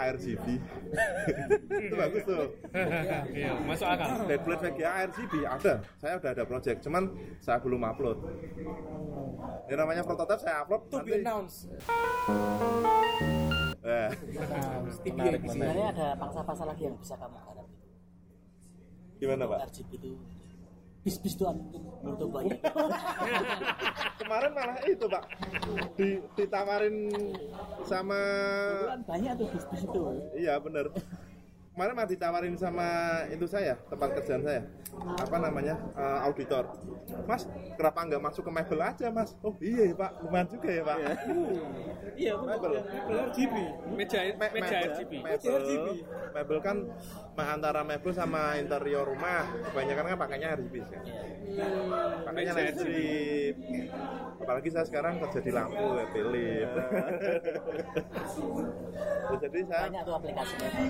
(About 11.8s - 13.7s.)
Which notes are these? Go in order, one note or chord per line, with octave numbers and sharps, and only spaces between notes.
A#4
B4
G#2
A#3
A4
A#5
D#2
F6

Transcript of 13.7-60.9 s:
Eh, sebenarnya ada pangsa-pasar lagi yang bisa kamu garap itu. Gimana pak? RGB itu bis-bis tuh butuh banyak kemarin malah itu pak. Di, ditawarin sama banyak tuh bis-bis itu. Iya bener kemarin malah ditawarin sama itu saya tempat kerjaan saya. Apa namanya? Eh, auditor. Mas kenapa nggak masuk ke mebel aja mas? Oh iya pak. Lumayan juga ya pak. Iya, mebel. benar RGB. Meja Me- meja mebel, RGB. mebel, RGB. mebel. Kan antara mebel sama interior rumah kebanyakan kan pakainya RGB sih pakainya Meja listrik apalagi saya sekarang kerja di lampu ya Philip. Jadi saya banyak tuh aplikasinya.